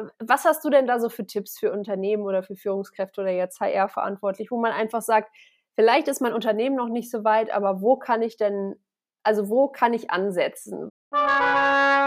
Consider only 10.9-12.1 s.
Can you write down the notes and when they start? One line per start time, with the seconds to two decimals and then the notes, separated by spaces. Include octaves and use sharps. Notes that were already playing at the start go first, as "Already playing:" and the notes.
11.14 C#4 D5
11.27 C#5
11.40 B4
11.54 C#5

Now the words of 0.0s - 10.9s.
was hast du denn da so für Tipps für Unternehmen oder für Führungskräfte oder jetzt HR verantwortlich, wo man einfach sagt, vielleicht ist mein Unternehmen noch nicht so weit, aber wo kann ich denn, also wo kann ich ansetzen?